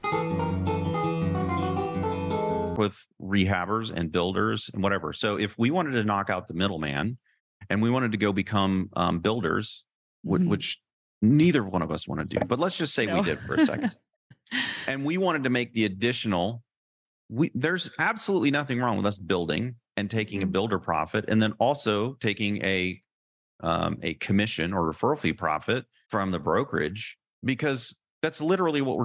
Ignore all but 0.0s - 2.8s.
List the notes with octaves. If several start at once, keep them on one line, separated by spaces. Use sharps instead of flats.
G#4
E3 A4
F#2
A#4
F#2
E3 A4
E3
G#4
E3
F#2
F#4
F#2
F4
E3 F#4
E3 G4
F#2
A4
E3
G#3 A4
F2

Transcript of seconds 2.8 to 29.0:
with rehabbers and builders and whatever. So if we wanted to knock out the middleman, and we wanted to go become um, builders, Mhm. which neither one of us want to do, but let's just say we did for a second, and we wanted to make the additional. We there's absolutely nothing wrong with us building and taking a Mhm. builder profit, and then also taking a um, a commission or referral fee profit from the brokerage because that's literally what we're